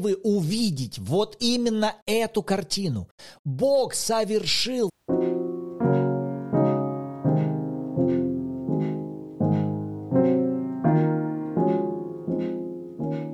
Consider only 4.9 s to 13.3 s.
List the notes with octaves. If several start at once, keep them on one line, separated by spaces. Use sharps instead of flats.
F3 C4 D#4 F#4
C#3 F#3 A#3
C#3 G#3 D#4 F#4
C3 D#3 G#3 C4
F2 C3 F3 C4 F4
D#3 G#3 C4 F#4
G#2 D#3 G#3
C3 F#3 C4
D#3 A#3 F4
F3 G#3 C#4 F#4
F3 G#3 C4 D#4
D#3 A#3 C#4 F4